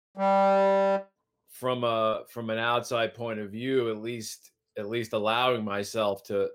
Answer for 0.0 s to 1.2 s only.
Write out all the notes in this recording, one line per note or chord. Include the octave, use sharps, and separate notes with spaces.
G3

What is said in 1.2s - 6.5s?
from a from an outside point of view, at least at least allowing myself to